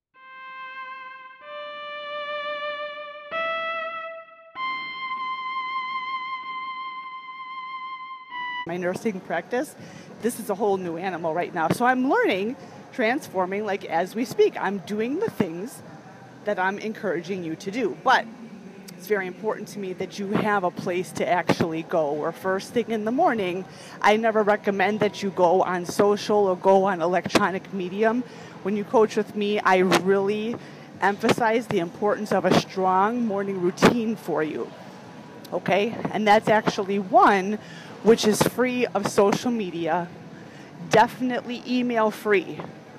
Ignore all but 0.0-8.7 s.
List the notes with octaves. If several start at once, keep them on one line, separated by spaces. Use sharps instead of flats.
C5
D5
E5
C6
C6
C6
C6
B5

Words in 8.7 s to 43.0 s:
my nursing practice. This is a whole new animal right now. So I'm learning, transforming like as we speak. I'm doing the things that I'm encouraging you to do. But it's very important to me that you have a place to actually go. Or first thing in the morning, I never recommend that you go on social or go on electronic medium. When you coach with me, I really emphasize the importance of a strong morning routine for you. Okay? And that's actually one which is free of social media, definitely email free